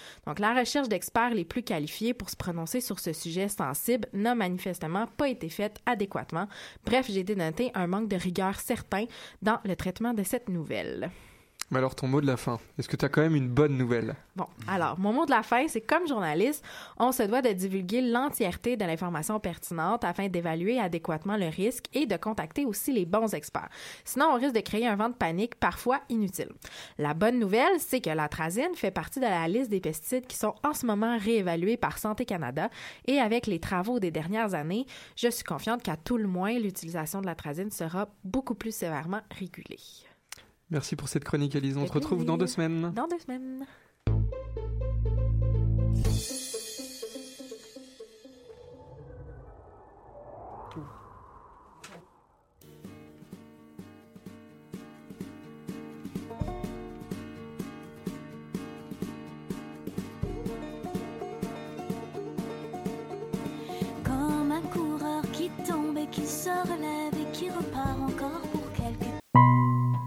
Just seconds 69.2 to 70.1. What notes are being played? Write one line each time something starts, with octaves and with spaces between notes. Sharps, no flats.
B2 B5 C6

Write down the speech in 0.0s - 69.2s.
Donc, la recherche d'experts les plus qualifiés pour se prononcer sur ce sujet sensible n'a manifestement pas été faite adéquatement. Bref, j'ai dénoté un manque de rigueur certain dans le traitement de cette nouvelle. Mais alors ton mot de la fin, est-ce que tu as quand même une bonne nouvelle? Bon, alors, mon mot de la fin, c'est comme journaliste, on se doit de divulguer l'entièreté de l'information pertinente afin d'évaluer adéquatement le risque et de contacter aussi les bons experts. Sinon, on risque de créer un vent de panique parfois inutile. La bonne nouvelle, c'est que l'atrazine fait partie de la liste des pesticides qui sont en ce moment réévalués par Santé Canada et avec les travaux des dernières années, je suis confiante qu'à tout le moins, l'utilisation de l'atrazine sera beaucoup plus sévèrement régulée. Merci pour cette chronique, Elise. On se retrouve dans deux semaines. Dans deux semaines. Comme un coureur qui tombe et qui se relève et qui repart encore pour quelques